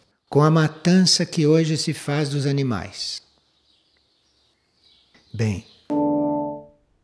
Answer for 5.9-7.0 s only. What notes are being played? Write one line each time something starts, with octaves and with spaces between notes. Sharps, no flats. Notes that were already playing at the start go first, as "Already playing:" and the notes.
Already playing: E2 D3 A3 D4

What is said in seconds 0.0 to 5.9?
com a matança que hoje se faz dos animais. Bem,